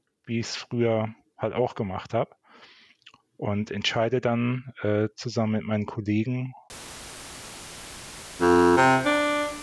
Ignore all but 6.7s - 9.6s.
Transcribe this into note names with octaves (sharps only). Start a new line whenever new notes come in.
F2
C3
D4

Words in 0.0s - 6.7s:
wie ich es früher halt auch gemacht habe und entscheide dann äh, zusammen mit meinen Kollegen,